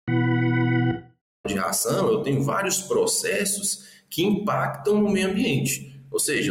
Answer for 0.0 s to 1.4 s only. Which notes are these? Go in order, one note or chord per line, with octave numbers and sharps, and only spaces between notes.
B2 E3 F#5 B5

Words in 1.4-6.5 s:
de ração, eu tenho vários processos que impactam no meio ambiente. Ou seja,